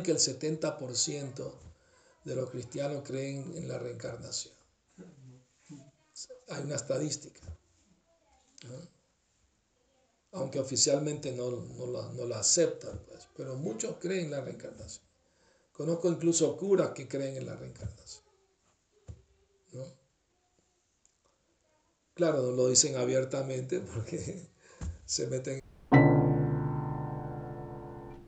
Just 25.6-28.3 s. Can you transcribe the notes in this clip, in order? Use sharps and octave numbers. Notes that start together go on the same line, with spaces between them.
C#2 B2 D3 C#4 B6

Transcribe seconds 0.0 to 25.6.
que el 70% de los cristianos creen en la reencarnación. Hay una estadística. Aunque oficialmente no, no, la, aceptan, pues, pero muchos creen en la reencarnación. Conozco incluso curas que creen en la reencarnación. Claro, no lo dicen abiertamente porque se meten